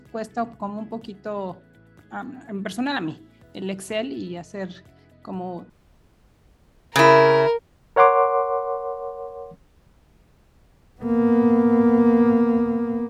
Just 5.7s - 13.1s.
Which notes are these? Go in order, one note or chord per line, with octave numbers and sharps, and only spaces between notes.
C#3 E4 A#4
A#4 C#5 F#5 C6 D6
A#3 B3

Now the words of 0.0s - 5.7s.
cuesta como un poquito, en personal a mí, el Excel y hacer como